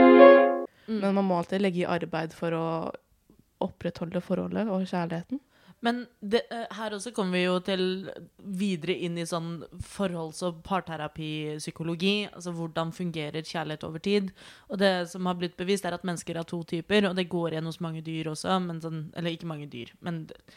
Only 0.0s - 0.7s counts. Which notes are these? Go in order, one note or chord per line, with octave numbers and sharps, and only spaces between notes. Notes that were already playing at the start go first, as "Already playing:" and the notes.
Already playing: C4 F4 G#4
C#5